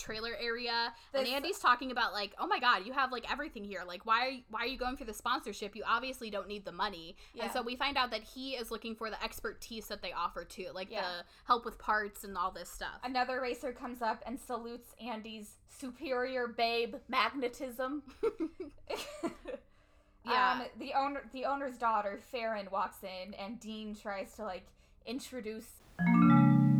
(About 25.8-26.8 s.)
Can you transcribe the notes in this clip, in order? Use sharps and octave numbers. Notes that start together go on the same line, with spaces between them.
F3
A#3
D4
C#3
G#3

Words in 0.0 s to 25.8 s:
trailer area, and Andy's talking about like, "Oh my god, you have like everything here. Like, why are you, why are you going for the sponsorship? You obviously don't need the money." Yeah. And so we find out that he is looking for the expertise that they offer too, like Yeah. the help with parts and all this stuff. Another racer comes up and salutes Andy's superior babe magnetism. Yeah. Um, the owner, the owner's daughter, Farron, walks in, and Dean tries to like introduce